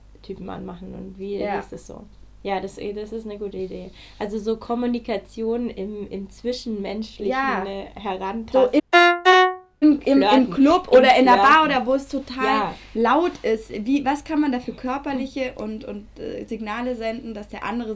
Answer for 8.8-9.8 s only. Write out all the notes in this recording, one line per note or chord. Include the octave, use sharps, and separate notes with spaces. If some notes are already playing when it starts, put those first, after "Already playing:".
F4
F#4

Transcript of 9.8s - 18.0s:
im, im, im. Club Im oder in der Bar oder wo es total Ja. laut ist. Wie, was kann man da für körperliche und, und äh, Signale senden, dass der andere